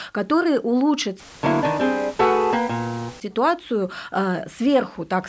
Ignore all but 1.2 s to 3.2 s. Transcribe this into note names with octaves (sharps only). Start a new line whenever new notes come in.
D3 F#3 A#3 B3 D#4 E4
D#3 E3 D4
G3 C4 G#4
A3 F#4 G#4 A4 B4 F#5
A#3 B4 G5
A#2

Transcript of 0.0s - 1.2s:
которые улучшат